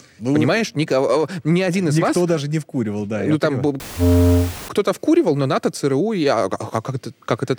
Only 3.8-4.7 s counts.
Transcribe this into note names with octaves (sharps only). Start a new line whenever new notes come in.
F2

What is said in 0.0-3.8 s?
Ну, Понимаешь, Нико- э, ни один из вас Никто даже не вкуривал, да. ну, там понимаю.